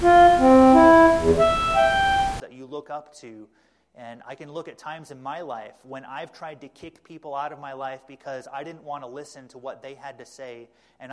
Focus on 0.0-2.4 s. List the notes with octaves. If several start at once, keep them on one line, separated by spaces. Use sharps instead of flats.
F4
C4
E4
E2
E5
G5